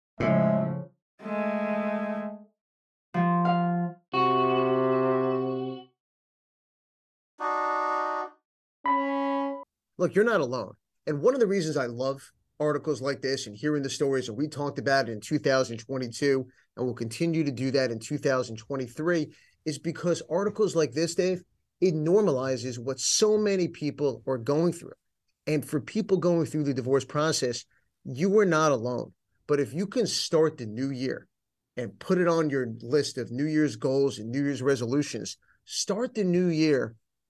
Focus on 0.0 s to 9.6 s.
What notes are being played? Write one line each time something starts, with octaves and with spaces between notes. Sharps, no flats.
A2 C#3 F3 G#3 E5
G#3 A3
F3
F5
C3 F#4
D4 D#4 F#4
C#4 B5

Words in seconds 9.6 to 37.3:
Look, you're not alone. And one of the reasons I love articles like this and hearing the stories that we talked about in 2022 and will continue to do that in 2023 is because articles like this, Dave, it normalizes what so many people are going through. And for people going through the divorce process, you are not alone. But if you can start the new year and put it on your list of New Year's goals and New Year's resolutions, start the new year